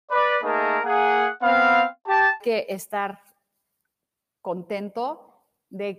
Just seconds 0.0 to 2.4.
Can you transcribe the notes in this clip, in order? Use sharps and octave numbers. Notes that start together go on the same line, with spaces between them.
B4 D5
A3 A#3 D#4 G#4 A#4 A5
A#3 G#4 F#5
B3 C4 F5
G4 A5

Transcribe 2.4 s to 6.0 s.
que estar contento de